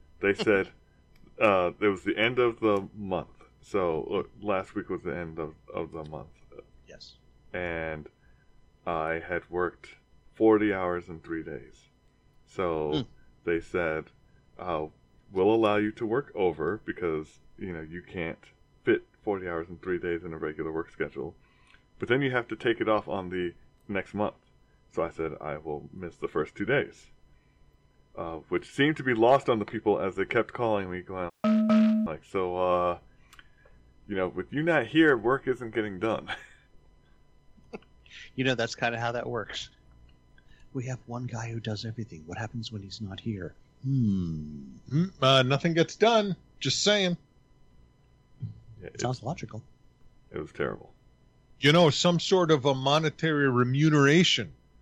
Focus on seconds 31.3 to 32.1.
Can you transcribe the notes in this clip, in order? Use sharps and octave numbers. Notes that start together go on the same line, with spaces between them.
A3
A3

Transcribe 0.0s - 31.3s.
they said uh, it was the end of the month. So last week was the end of, of the month, Yes. and I had worked 40 hours in three days. So Hmm. They said, uh, "We'll allow you to work over because you know you can't fit 40 hours in three days in a regular work schedule, but then you have to take it off on the next month." So I said, "I will miss the first two days," uh, which seemed to be lost on the people as they kept calling me, going